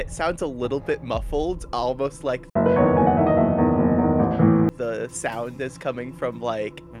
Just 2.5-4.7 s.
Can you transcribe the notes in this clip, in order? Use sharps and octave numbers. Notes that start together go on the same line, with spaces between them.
F#1 E5
B4
E2 D#3 C#5
C#5
F#1 G#5
F#5
E2 D#3 E5
D#5
F#1 E5
E2 D#3
F#1
E2 D#3
A1
A2 E3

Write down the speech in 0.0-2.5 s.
it sounds a little bit muffled, almost like